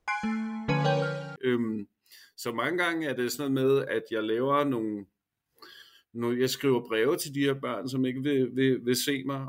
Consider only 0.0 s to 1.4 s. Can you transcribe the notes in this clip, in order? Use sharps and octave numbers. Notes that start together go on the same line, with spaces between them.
G#5 C6 F#6 C7 D7
A3
D3 F3 C#4 B4 G#5 D#7
A#4 B4 C#5 G5 G6
F6